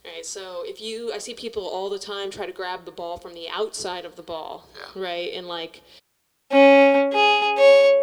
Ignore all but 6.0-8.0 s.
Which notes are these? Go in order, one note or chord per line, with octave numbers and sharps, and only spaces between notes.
C#4
G#4
C#5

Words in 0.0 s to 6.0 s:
Right, so if you, I see people all the time try to grab the ball from the outside of the ball, Yeah. right, and like